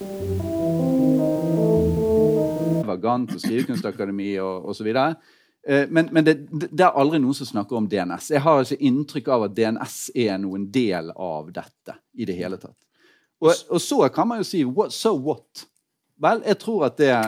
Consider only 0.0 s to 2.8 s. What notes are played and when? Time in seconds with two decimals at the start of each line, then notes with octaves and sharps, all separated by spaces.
0.01 G3
0.20 F#2
0.40 E4
0.59 E3
0.79 C4
0.99 D#3
1.19 D#4
1.38 E3
1.57 A3
1.77 E2
1.97 A3
2.17 D#3
2.36 D#4
2.56 E3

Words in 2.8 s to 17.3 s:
Vagant og Skrivekunstakademi og osv. Eh, men men det, det er aldri noen som snakker om DNS. Jeg har ikke inntrykk av at DNS er noen del av dette i det hele tatt. Og, og så kan man jo si what, so what? Vel, jeg tror, det,